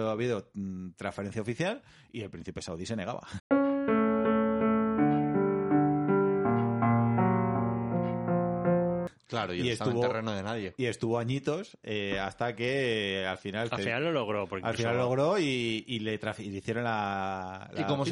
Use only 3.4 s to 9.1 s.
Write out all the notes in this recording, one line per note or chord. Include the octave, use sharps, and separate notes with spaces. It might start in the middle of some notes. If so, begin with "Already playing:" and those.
C#4
A3
A3
A3
D3
G3
D3
G3
A#2
A#2
F#3
A#2
F3
F3
F3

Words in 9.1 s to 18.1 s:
Claro, y, Y estaba en estuvo- terreno de nadie. Y estuvo añitos eh, hasta que eh, al final... Al se- final lo logró. Porque al final logró y, y le, y le hicieron la, ¿Y la cómo se